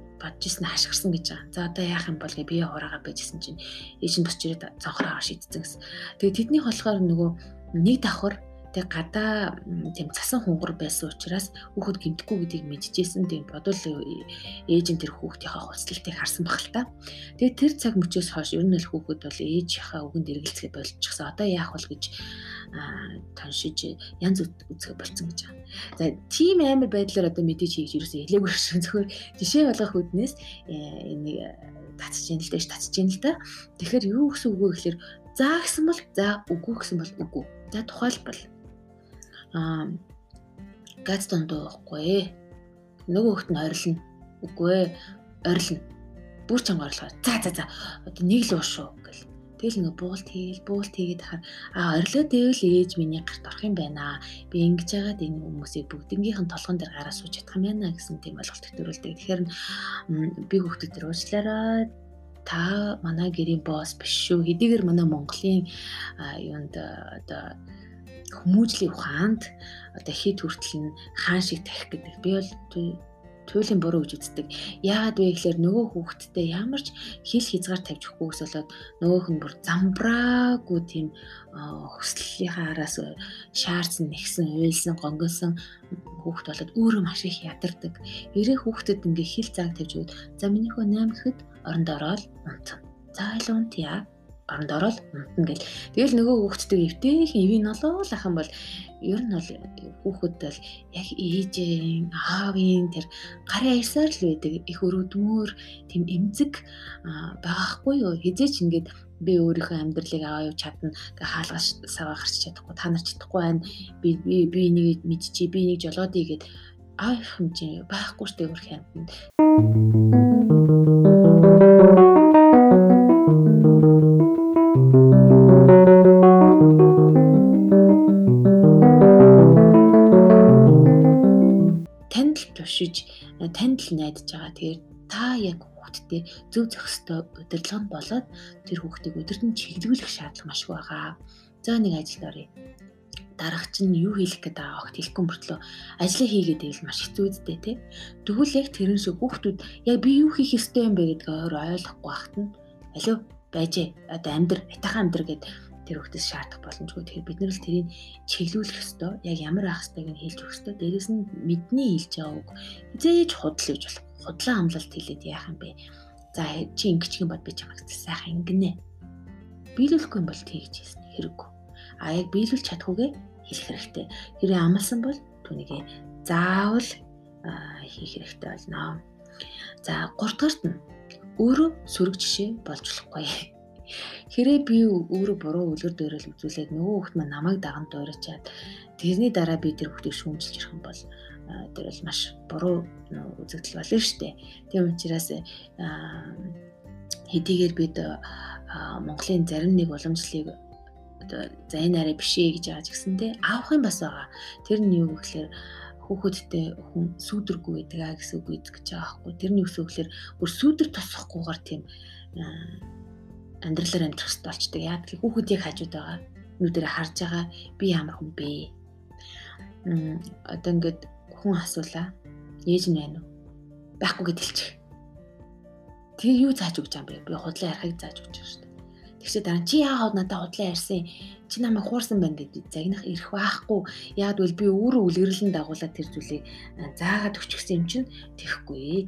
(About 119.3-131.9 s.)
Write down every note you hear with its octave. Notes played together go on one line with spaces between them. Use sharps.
D#4
A2
A2
A2
B3
A3
D#3
D#3
D#3
G3
E3
G3
G3
F#3
F#4
D#4
D#4
B3
F#3
B3
E4
D#3
A3
D#3
D#3
D#3
E4
E4
E4
C3
C3
G3
C3
F#3
F#3
F#3
F#3
F#4
D#4
D#3
F#4
D#3
C4
G3
D#4
G3
D#4
G3
B2
G3
D#3
B3
G3
C3
E3
A3
E4
A3
F#3
A3
C3
D#3
C4
C4
G3
E4
E3